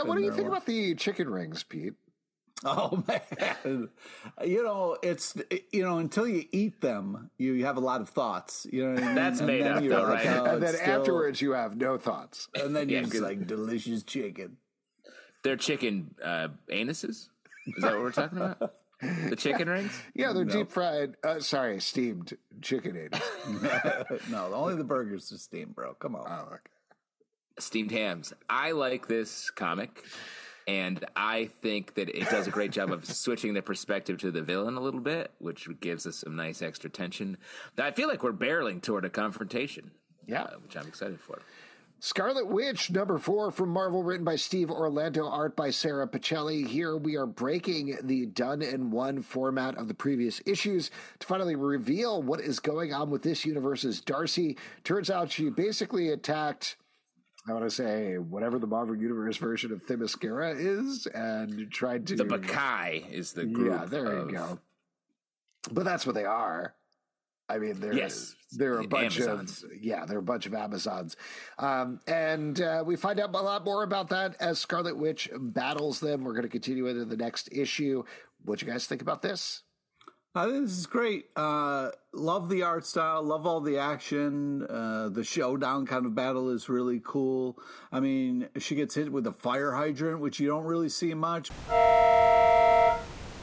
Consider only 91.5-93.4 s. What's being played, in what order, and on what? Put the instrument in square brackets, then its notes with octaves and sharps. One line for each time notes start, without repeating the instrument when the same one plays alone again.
[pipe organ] A#4 E5 F5